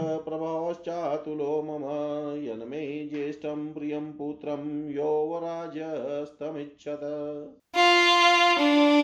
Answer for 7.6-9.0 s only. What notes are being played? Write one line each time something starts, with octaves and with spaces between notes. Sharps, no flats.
F4
D4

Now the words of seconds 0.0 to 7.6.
प्रभावश्चातुलो मम यन्मे ज्येष्ठं पुत्रं यौवराजस्तमिच्छत